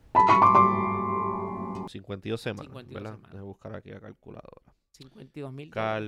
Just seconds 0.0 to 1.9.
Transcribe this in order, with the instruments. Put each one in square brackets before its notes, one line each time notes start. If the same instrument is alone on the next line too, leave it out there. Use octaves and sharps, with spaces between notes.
[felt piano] A5 B5
B5 C#6
C6 D6
C6 D6